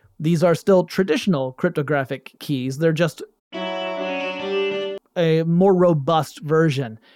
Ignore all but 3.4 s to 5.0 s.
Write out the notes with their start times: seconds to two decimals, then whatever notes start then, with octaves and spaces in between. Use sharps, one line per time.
3.54 F#3 E4
3.97 F#3 D4
4.09 C#4
4.20 D4
4.40 G3 D4
4.72 D4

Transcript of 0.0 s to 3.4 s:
These are still traditional cryptographic keys, they're just